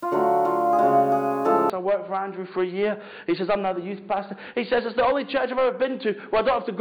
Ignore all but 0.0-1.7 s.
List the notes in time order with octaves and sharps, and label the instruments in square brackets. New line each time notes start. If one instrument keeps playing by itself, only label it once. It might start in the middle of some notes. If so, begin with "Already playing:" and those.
[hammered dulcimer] F4
D3 F#3 A3 F#4
F4
G#4
C#3 G#3 F#4
G#4
A2 F3 G#3 A4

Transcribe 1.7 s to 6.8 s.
I worked for Andrew for a year. He says, I'm now the youth pastor. He says, it's the only church I've ever been to where I don't have to